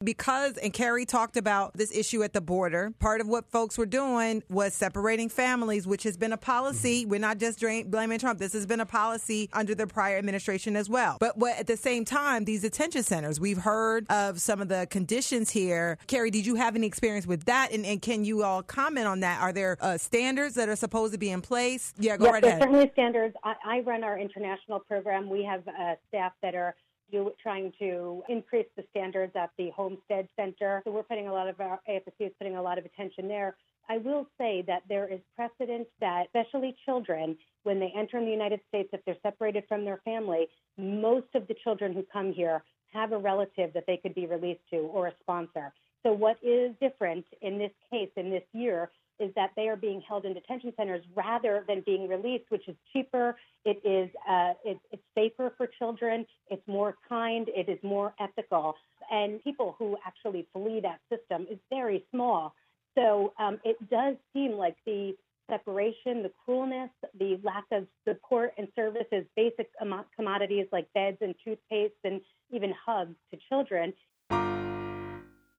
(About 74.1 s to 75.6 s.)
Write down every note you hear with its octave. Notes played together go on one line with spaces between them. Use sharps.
G1 F4 A#5 D6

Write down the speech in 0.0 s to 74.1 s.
Because and Carrie talked about this issue at the border. Part of what folks were doing was separating families, which has been a policy. We're not just dra- blaming Trump. This has been a policy under the prior administration as well. But what, at the same time, these detention centers, we've heard of some of the conditions here. Carrie, did you have any experience with that? And, and can you all comment on that? Are there uh, standards that are supposed to be in place? Yeah, go yes, right ahead. certainly standards. I, I run our international program. We have uh, staff that are do, trying to increase the standards at the Homestead Center. So we're putting a lot of our AFSC is putting a lot of attention there. I will say that there is precedent that, especially children, when they enter in the United States, if they're separated from their family, most of the children who come here have a relative that they could be released to or a sponsor. So what is different in this case, in this year, is that they are being held in detention centers rather than being released, which is cheaper. It is uh, it, it's safer for children. It's more kind. It is more ethical. And people who actually flee that system is very small. So um, it does seem like the separation, the cruelness, the lack of support and services, basic commodities like beds and toothpaste and even hugs to children